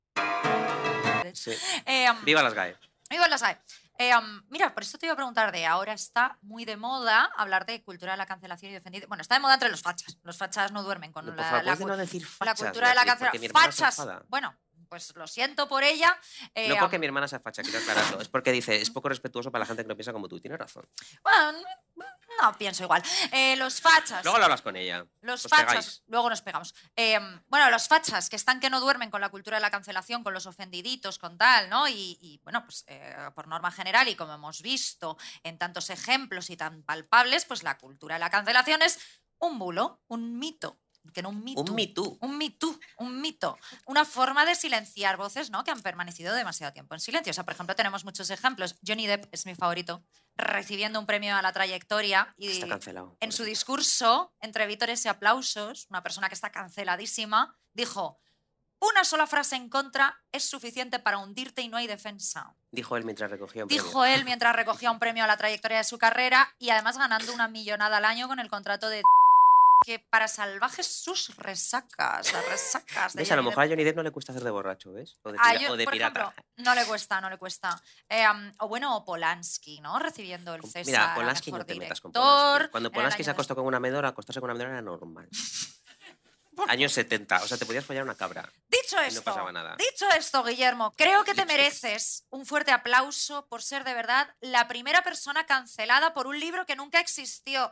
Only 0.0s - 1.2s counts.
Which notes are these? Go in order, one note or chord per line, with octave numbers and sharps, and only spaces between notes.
D#4 F4 G#4 B4 D5
C#3 A3 B3 E4 A#4
G3 A#5
A#2 E4 E5
C#3 A#3 F#4 C5 E5